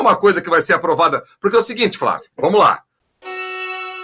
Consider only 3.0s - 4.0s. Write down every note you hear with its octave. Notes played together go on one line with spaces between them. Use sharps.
F#4 E6